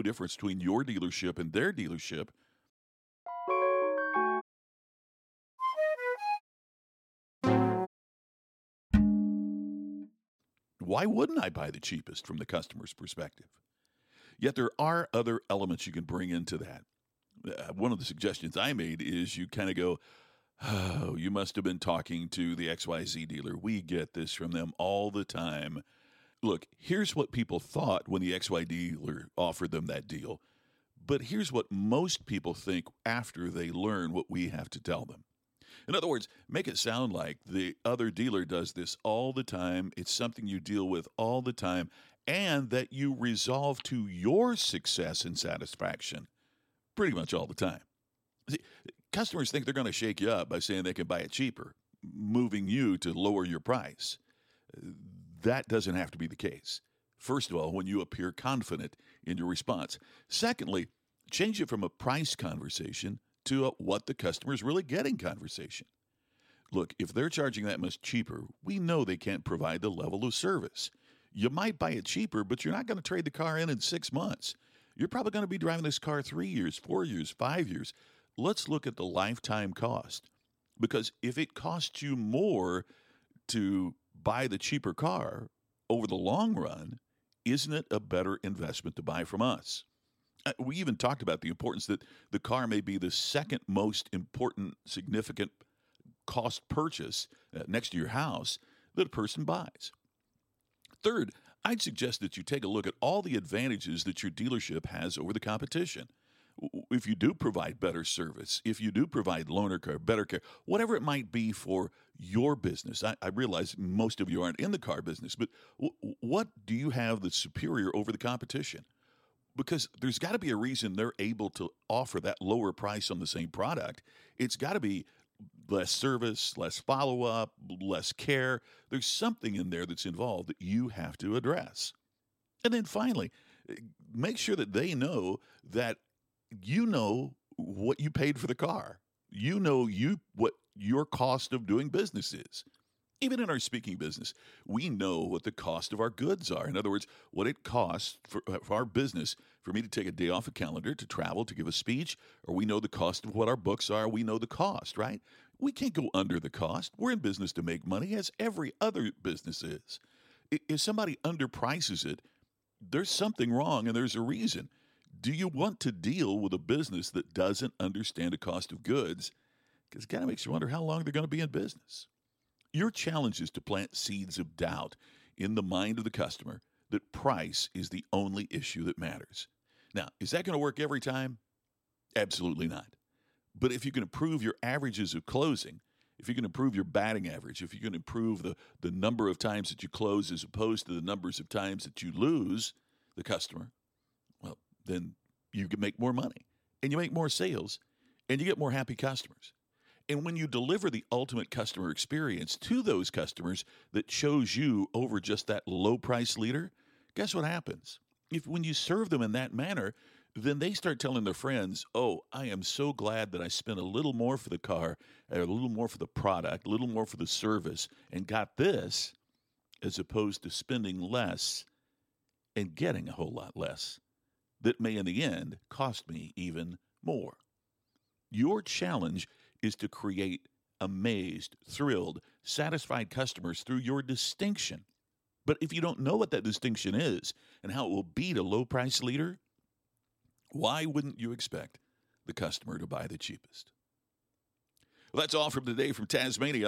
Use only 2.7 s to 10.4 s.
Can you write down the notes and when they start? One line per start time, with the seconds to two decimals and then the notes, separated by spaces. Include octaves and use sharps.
3.26 F5 B5
3.48 F#4 A4 C#5 C6 C#6 D7
3.62 C#5
3.82 D#4
3.97 C#6 G6
4.13 A3 F#4 G5 G#5 C#6 C#7
5.60 C6
5.75 D#5
5.96 B4
6.17 G#5
7.44 A2 F#3 C4
8.93 G#3 D4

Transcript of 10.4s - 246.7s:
why wouldn't I buy the cheapest from the customer's perspective? Yet there are other elements you can bring into that. Uh, one of the suggestions I made is you kind of go, Oh, you must have been talking to the XYZ dealer. We get this from them all the time. Look, here's what people thought when the XY dealer offered them that deal. But here's what most people think after they learn what we have to tell them. In other words, make it sound like the other dealer does this all the time. It's something you deal with all the time, and that you resolve to your success and satisfaction pretty much all the time. See, customers think they're going to shake you up by saying they can buy it cheaper, moving you to lower your price. That doesn't have to be the case. First of all, when you appear confident in your response. Secondly, change it from a price conversation to a what the customer is really getting conversation. Look, if they're charging that much cheaper, we know they can't provide the level of service. You might buy it cheaper, but you're not going to trade the car in in six months. You're probably going to be driving this car three years, four years, five years let's look at the lifetime cost. Because if it costs you more to buy the cheaper car, over the long run, isn't it a better investment to buy from us? Uh, we even talked about the importance that the car may be the second most important, significant cost purchase uh, next to your house that a person buys. Third, I'd suggest that you take a look at all the advantages that your dealership has over the competition. If you do provide better service, if you do provide loaner care, better care, whatever it might be for your business, I, I realize most of you aren't in the car business, but w- what do you have that's superior over the competition? Because there's got to be a reason they're able to offer that lower price on the same product. It's got to be less service, less follow up, less care. There's something in there that's involved that you have to address. And then finally, eh, make sure that they know that you know what you paid for the car. You know you what your cost of doing business is. Even in our speaking business, we know what the cost of our goods are. In other words, what it costs for, uh, for, our business for me to take a day off a calendar to travel to give a speech, or we know the cost of what our books are. We know the cost, right? We can't go under the cost. We're in business to make money, as every other business is. If somebody underprices it, there's something wrong and there's a reason. Do you want to deal with a business that doesn't understand the cost of goods? Because it kind of makes you wonder how long they're going to be in business. Your challenge is to plant seeds of doubt in the mind of the customer that price is the only issue that matters. Now, is that going to work every time? Absolutely not. But if you can improve your averages of closing, if you can improve your batting average, if you can improve the, the number of times that you close as opposed to the numbers of times that you lose the customer, then you can make more money and you make more sales and you get more happy customers. And when you deliver the ultimate customer experience to those customers that chose you over just that low price leader, guess what happens? If when you serve them in that manner, then they start telling their friends, Oh, I am so glad that I spent a little more for the car, a little more for the product, a little more for the service, and got this, as opposed to spending less and getting a whole lot less. That may, in the end, cost me even more. Your challenge is to create amazed, thrilled, satisfied customers through your distinction. But if you don't know what that distinction is and how it will beat a low price leader, why wouldn't you expect the customer to buy the cheapest? Well, that's all from today from Tasmania.